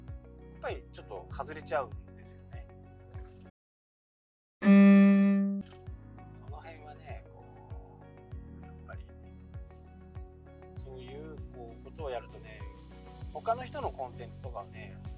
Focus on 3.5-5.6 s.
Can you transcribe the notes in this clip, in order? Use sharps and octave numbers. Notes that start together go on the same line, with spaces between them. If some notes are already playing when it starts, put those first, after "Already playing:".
G3